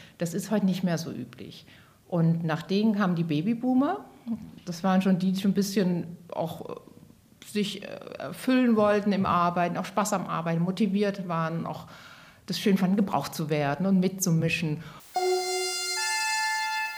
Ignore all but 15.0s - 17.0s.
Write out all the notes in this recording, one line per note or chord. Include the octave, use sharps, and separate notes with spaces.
F#4 F5
A5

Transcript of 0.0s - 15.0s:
Das ist heute nicht mehr so üblich. Und nach denen kamen die Babyboomer. Das waren schon die, die schon ein bisschen auch äh, sich äh, erfüllen wollten im Arbeiten, auch Spaß am Arbeiten, motiviert waren, auch das schön fanden, gebraucht zu werden und mitzumischen.